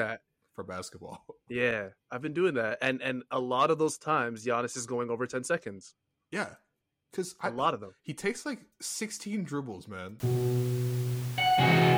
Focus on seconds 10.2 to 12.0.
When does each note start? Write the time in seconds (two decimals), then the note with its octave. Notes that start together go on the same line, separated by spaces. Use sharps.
10.23 B2
11.38 F#5
11.58 C3 E3 G#3 F#4